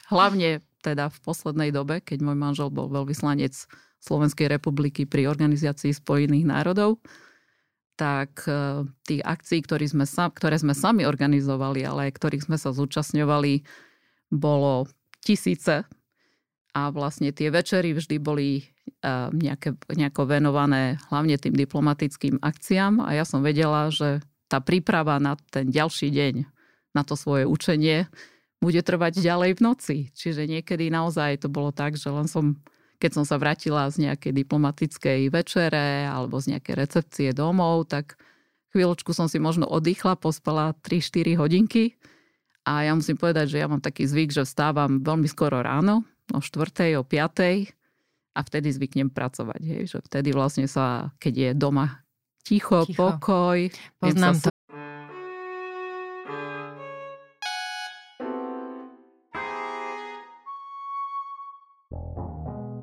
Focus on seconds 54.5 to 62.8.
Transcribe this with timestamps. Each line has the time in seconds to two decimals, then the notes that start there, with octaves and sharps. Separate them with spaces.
54.70 D3
55.12 F#4
56.26 D3 G#4
56.77 C#5
57.42 F#5 G#5
58.20 B3 C4 E4 F#4 G4 A4
59.35 B3 E4 G4 G#4 C5 A#5
60.46 C#6
61.91 E1
62.16 A1 F2 A2 C#3
62.28 D#2
62.46 B2 G3 G#3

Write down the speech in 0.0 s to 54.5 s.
Hlavne teda v poslednej dobe, keď môj manžel bol veľvyslanec Slovenskej republiky pri Organizácii spojených národov, tak e, tých akcií, ktoré sme, ktoré sme sami organizovali, ale ktorých sme sa zúčastňovali, bolo tisíce. A vlastne tie večery vždy boli e, nejaké, nejako venované hlavne tým diplomatickým akciám a ja som vedela, že tá príprava na ten ďalší deň, na to svoje učenie, bude trvať ďalej v noci. Čiže niekedy naozaj to bolo tak, že len som keď som sa vrátila z nejakej diplomatickej večere alebo z nejakej recepcie domov, tak chvíľočku som si možno oddychla, pospala 3-4 hodinky a ja musím povedať, že ja mám taký zvyk, že vstávam veľmi skoro ráno, o 4. o 5. a vtedy zvyknem pracovať. Hej, že vtedy vlastne sa, keď je doma ticho, ticho. pokoj, Poznám sa to.